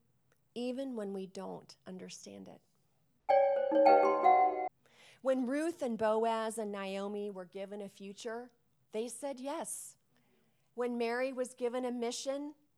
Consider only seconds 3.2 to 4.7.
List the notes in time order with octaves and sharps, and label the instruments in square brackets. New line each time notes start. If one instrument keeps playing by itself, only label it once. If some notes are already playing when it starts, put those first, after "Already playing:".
[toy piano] C#5 D5 G5 G#5
C5
D#4 C#5
G4 B4 D#5 F5 G5 A5
G4 C6
F#4 D#5 F5 F#5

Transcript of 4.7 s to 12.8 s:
When Ruth and Boaz and Naomi were given a future, they said yes. When Mary was given a mission,